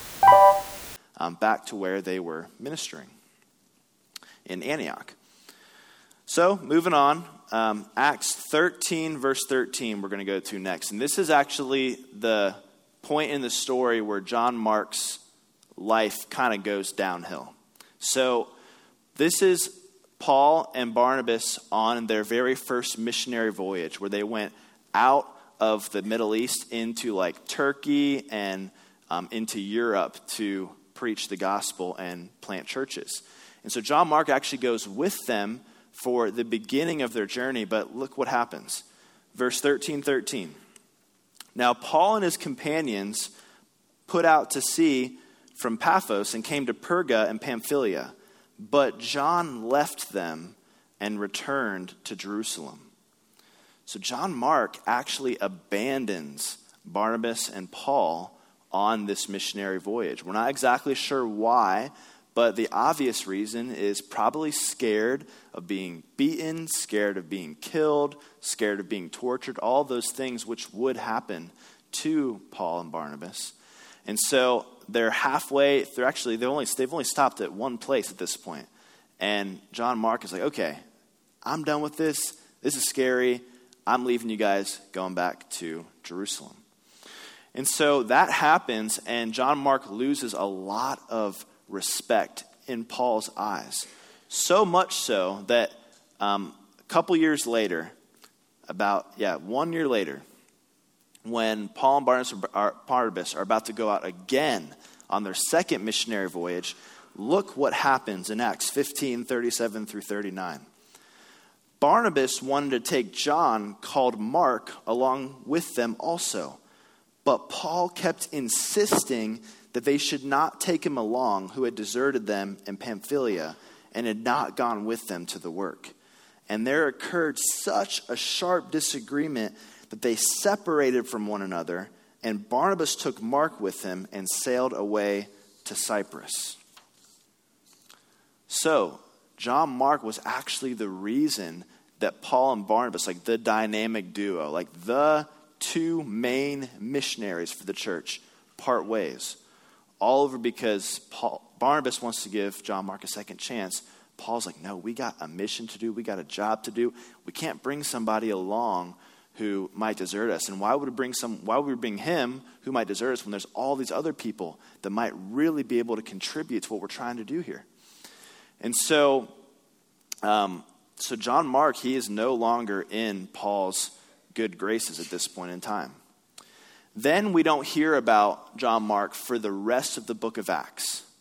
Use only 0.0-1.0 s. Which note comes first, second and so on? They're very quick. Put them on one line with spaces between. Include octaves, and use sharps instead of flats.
G5 B5 D5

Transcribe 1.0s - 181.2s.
um, back to where they were ministering in Antioch. So, moving on, um, Acts 13, verse 13, we're going to go to next. And this is actually the point in the story where John Mark's life kind of goes downhill. So, this is Paul and Barnabas on their very first missionary voyage where they went out of the Middle East into like Turkey and um, into Europe to preach the gospel and plant churches. And so John Mark actually goes with them for the beginning of their journey, but look what happens. Verse 13 13. Now, Paul and his companions put out to sea from Paphos and came to Perga and Pamphylia, but John left them and returned to Jerusalem. So, John Mark actually abandons Barnabas and Paul on this missionary voyage. We're not exactly sure why, but the obvious reason is probably scared of being beaten, scared of being killed, scared of being tortured, all those things which would happen to Paul and Barnabas. And so they're halfway, they're actually, they've only, they've only stopped at one place at this point. And John Mark is like, okay, I'm done with this. This is scary. I'm leaving you guys, going back to Jerusalem. And so that happens, and John Mark loses a lot of respect in Paul's eyes. So much so that um, a couple years later, about, yeah, one year later, when Paul and Barnabas are, Barnabas are about to go out again on their second missionary voyage, look what happens in Acts 15 37 through 39. Barnabas wanted to take John, called Mark, along with them also. But Paul kept insisting that they should not take him along who had deserted them in Pamphylia and had not gone with them to the work. And there occurred such a sharp disagreement that they separated from one another, and Barnabas took Mark with him and sailed away to Cyprus. So, John Mark was actually the reason that Paul and Barnabas, like the dynamic duo, like the two main missionaries for the church, part ways all over because Paul, Barnabas wants to give John Mark a second chance. Paul's like, no, we got a mission to do. We got a job to do. We can't bring somebody along who might desert us. And why would we bring some? Why would we bring him who might desert us when there's all these other people that might really be able to contribute to what we're trying to do here? And so, um, so John Mark, he is no longer in Paul's good graces at this point in time. Then we don't hear about John Mark for the rest of the book of Acts.